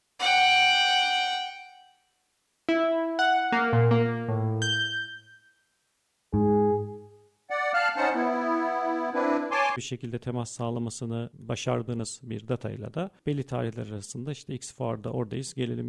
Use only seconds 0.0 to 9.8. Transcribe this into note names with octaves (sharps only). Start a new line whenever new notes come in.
F#5 G5
E4
F#5
A#3
A#2
A#3
A2
G6
G#2 G#4
D5 F#5
F5 A5 F6 F#6
C#4 D#4 C5 F#5 A5
B3 E4
C4 D4 E4 B4
C#5 G#5 A5 C6 D6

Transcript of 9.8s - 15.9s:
bir şekilde temas sağlamasını başardığınız bir datayla da belli tarihler arasında işte X fuarda oradayız gelelim